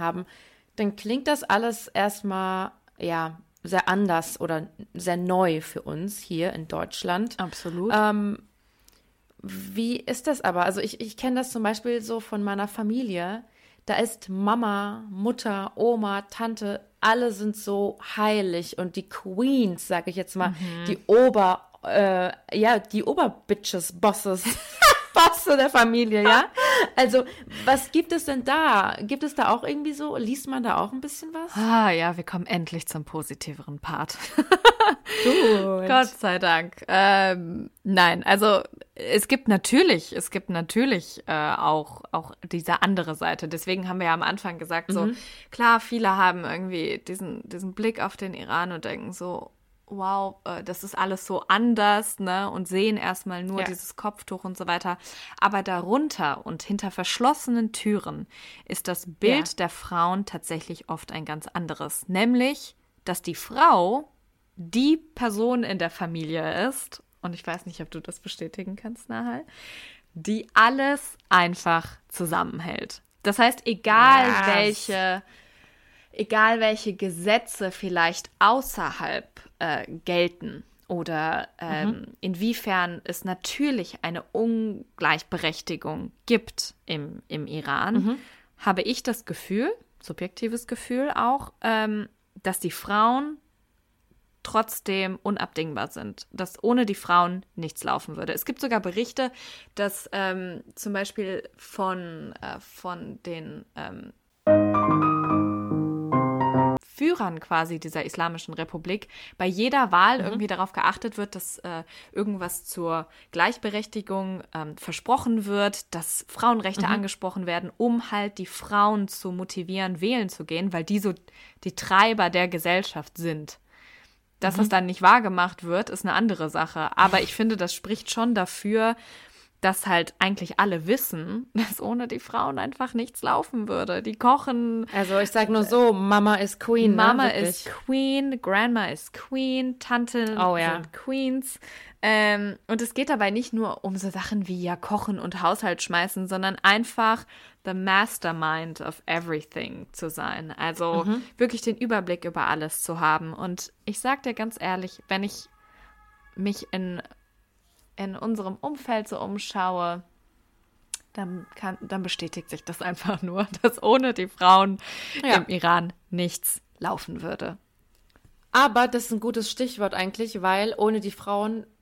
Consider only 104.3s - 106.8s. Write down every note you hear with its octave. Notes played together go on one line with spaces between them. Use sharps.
G#2 D#5
D6
C6
D#3 D6
D#6
D#6
G#2 D6
D#3
C3 C6
A#5
C3 A#5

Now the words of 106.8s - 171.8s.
Führern quasi dieser Islamischen Republik bei jeder Wahl irgendwie darauf geachtet wird, dass äh, irgendwas zur Gleichberechtigung ähm, versprochen wird, dass Frauenrechte angesprochen werden, um halt die Frauen zu motivieren, wählen zu gehen, weil die so die Treiber der Gesellschaft sind. Dass das dann nicht wahrgemacht wird, ist eine andere Sache. Aber ich finde, das spricht schon dafür, dass halt eigentlich alle wissen, dass ohne die Frauen einfach nichts laufen würde. Die kochen, Also, ich sag nur so, Mama ist Queen. Mama ne? ist Queen, Grandma ist Queen, Tanten Oh ja. sind Queens. Ähm, und es geht dabei nicht nur um so Sachen wie ja Kochen und Haushalt schmeißen, sondern einfach the mastermind of everything zu sein. Also Mhm. wirklich den Überblick über alles zu haben. Und ich sag dir ganz ehrlich, wenn ich mich in, in unserem Umfeld so umschaue, dann, kann, dann bestätigt sich das einfach nur, dass ohne die Frauen Ja. im Iran nichts laufen würde. Aber das ist ein gutes Stichwort eigentlich, weil ohne die Frauen